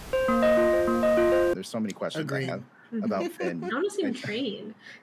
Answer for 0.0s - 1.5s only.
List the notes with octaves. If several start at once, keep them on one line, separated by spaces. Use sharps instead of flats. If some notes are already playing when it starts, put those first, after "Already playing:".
C5
A#3
D#5
F4
C5
A#3
D#5
F4
C5